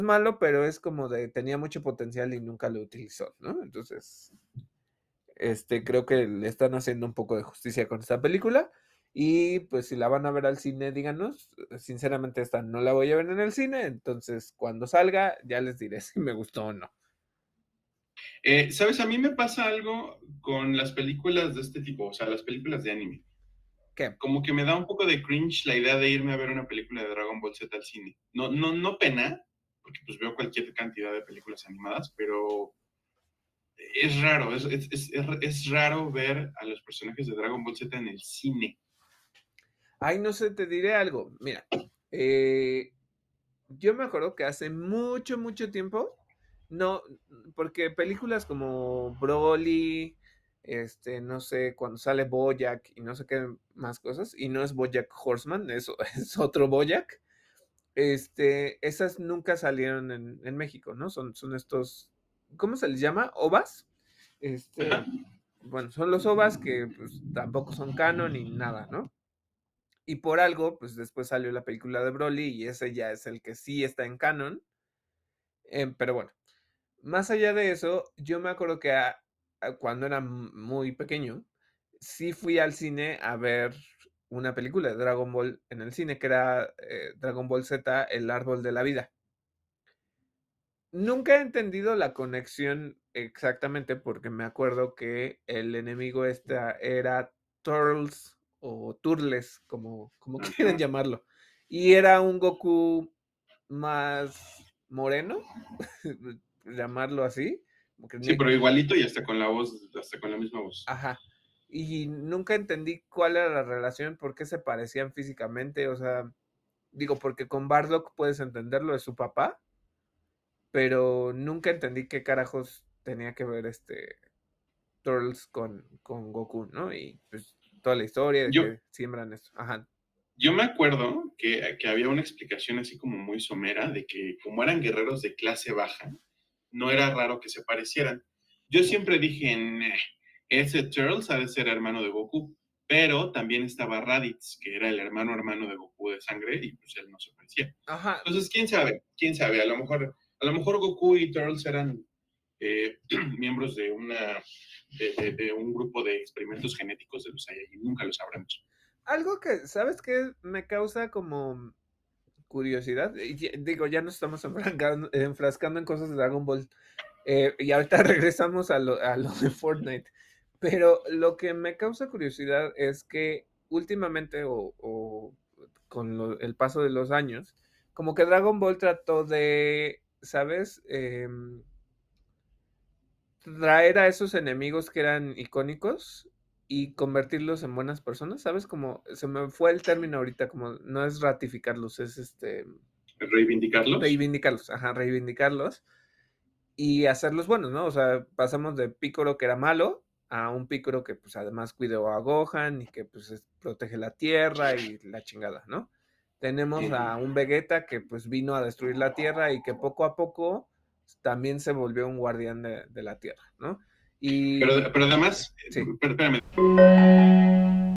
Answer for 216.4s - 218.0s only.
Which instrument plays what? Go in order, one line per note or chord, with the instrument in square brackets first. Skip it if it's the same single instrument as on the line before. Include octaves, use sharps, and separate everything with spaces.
[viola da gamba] F#3 [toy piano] F#4
[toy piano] C#5 E5
E5 G#5
E5 G#5